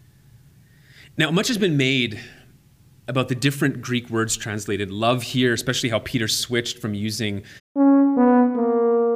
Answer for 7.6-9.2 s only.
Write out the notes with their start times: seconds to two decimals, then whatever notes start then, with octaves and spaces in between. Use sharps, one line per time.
7.76 C#4
8.17 B3
8.57 A#3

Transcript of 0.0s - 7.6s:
Now, much has been made about the different Greek words translated love here, especially how Peter switched from using